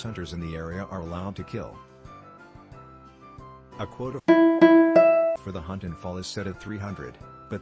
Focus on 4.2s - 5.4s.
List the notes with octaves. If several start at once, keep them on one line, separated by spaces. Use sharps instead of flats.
E4
E4
E5